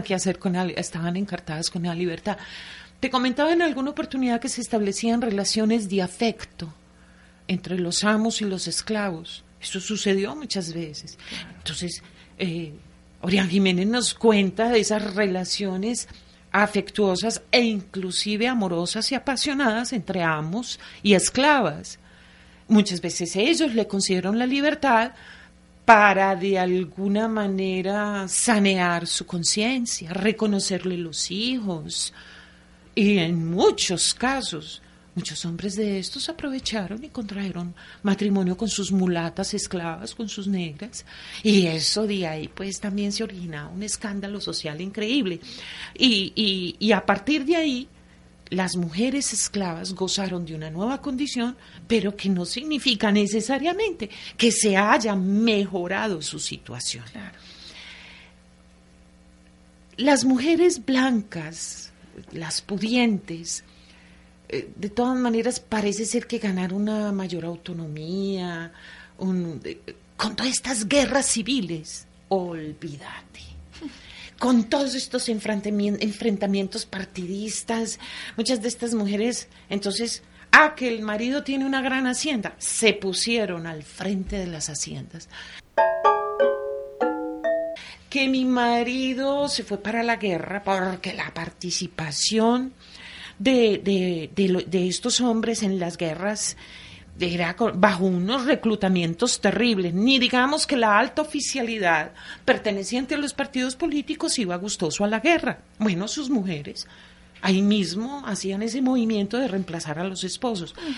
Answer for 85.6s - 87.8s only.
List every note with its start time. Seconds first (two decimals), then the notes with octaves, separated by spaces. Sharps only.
85.78 F#4 D5 E5 A5 B5
86.04 G#4 D5 G#5 A5 D6
86.40 F#4 G#4 C#5
87.01 D#4 B4 F#5
87.44 E5